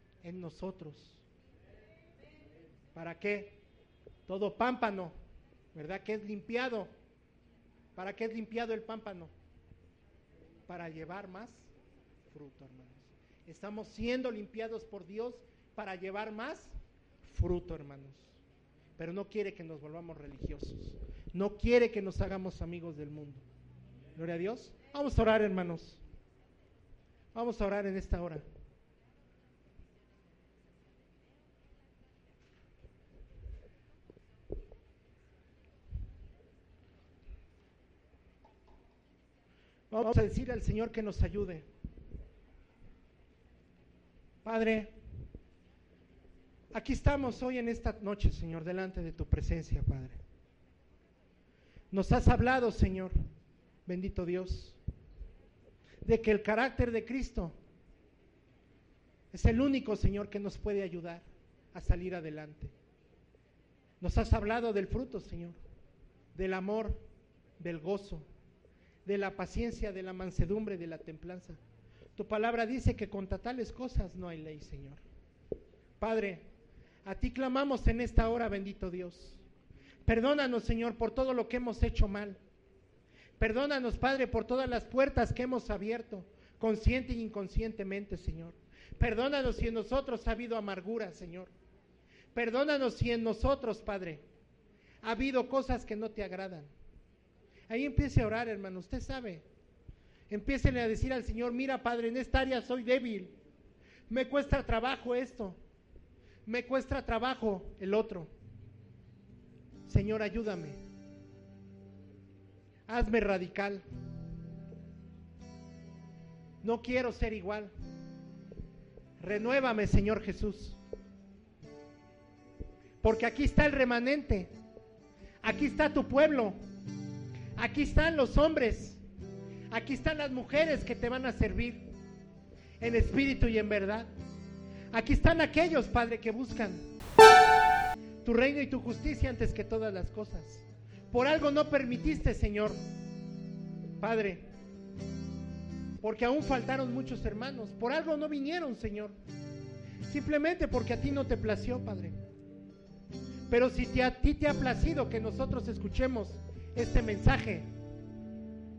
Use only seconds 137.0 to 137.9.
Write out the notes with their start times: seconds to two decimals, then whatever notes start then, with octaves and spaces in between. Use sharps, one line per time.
137.19 A4 F#5 G5 A5